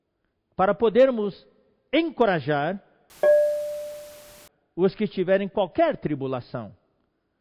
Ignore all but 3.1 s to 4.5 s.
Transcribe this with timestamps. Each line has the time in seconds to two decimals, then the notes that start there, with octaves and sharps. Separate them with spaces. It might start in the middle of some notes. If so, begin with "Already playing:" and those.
3.23 D5